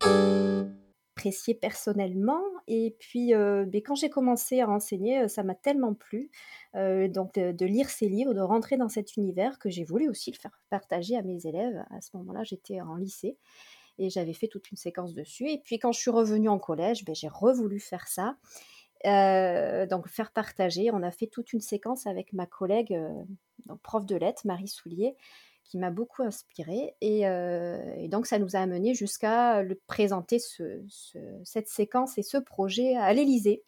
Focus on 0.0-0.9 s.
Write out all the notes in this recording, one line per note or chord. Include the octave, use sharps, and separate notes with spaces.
G2 G#4 A4 D5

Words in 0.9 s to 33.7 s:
apprécié personnellement. Et puis, euh, ben, quand j'ai commencé à enseigner, euh, ça m'a tellement plu euh, donc de, lire ces livres, de rentrer dans cet univers que j'ai voulu aussi le faire partager à mes élèves. À ce moment-là, j'étais en lycée et j'avais fait toute une séquence dessus. Et puis, quand je suis revenue en collège, ben, j'ai revoulu faire ça. donc faire partager. On a fait toute une séquence avec ma collègue, prof de lettres, Marie Soulier, qui m'a beaucoup inspiré. Euh, et, donc, ça nous a amené jusqu'à le présenter cette séquence et ce projet à l'Élysée.